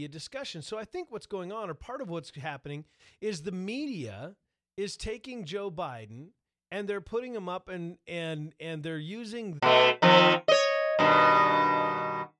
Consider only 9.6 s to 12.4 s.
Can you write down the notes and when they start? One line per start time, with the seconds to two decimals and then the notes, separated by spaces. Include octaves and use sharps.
9.62 B2 A3
10.02 D#3 F3 C4
10.48 C#5 D#5
10.99 G2 B2 D#3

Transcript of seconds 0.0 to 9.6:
a discussion. So I think what's going on, or part of what's happening, is the media is taking Joe Biden and they're putting him up and and and they're using